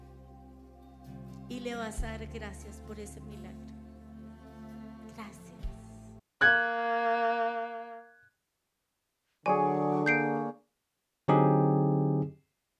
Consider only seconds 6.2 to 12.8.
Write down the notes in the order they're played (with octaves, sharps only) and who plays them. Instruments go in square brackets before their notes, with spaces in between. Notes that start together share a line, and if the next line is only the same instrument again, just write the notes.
[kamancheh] A#3 [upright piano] F#6 G#6
[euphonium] D3 [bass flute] F#3 [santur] G#4 C#5 D5 [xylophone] G#5
[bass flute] A#3 [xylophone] G6 C7 D7
[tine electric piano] D3 F#3 C4 D#4 G4 G#4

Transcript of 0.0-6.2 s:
Y le vas a dar gracias por ese milagro. Gracias.